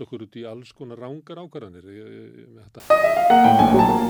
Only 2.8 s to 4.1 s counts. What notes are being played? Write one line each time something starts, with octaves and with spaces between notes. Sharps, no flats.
D#5
E5
F5
A#3 F#5
A2 G5
A#1 G#5
F#3 A5
A#3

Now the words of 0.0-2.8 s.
okkur út í alls konar rángar ákvarðanir. Við hættum